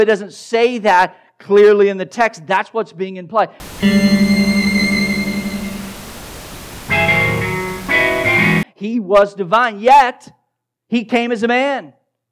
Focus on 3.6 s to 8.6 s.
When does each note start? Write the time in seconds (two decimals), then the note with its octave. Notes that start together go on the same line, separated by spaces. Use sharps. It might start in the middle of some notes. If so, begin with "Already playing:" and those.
3.83 D2 G3 G#3 C7
6.88 C#2 F#2 F3 G#4 E5 G#5
7.08 D#2 A2 F#3 A#4 C5
7.41 F#3
7.89 C#4 E4 F#4 B4 D#5
8.25 A2 F4 F5 G5 C6
8.38 E3 G#3 A#3 B3 C#4 F#4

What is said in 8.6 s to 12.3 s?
He was divine, yet He came as a man.